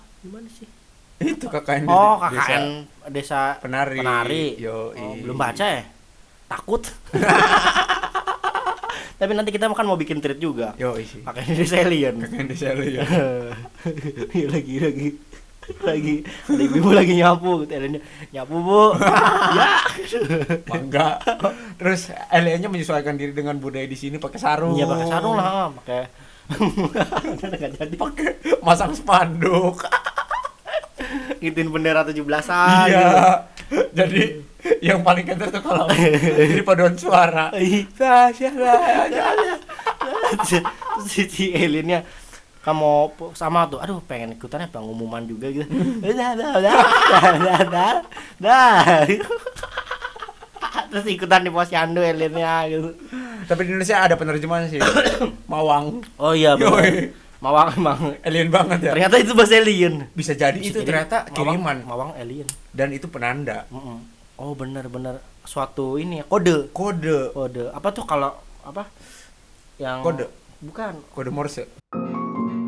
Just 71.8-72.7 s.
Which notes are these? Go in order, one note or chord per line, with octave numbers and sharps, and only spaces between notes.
C3 F3 A#3 D#6
C#6
A#2 F#3 A#3 C6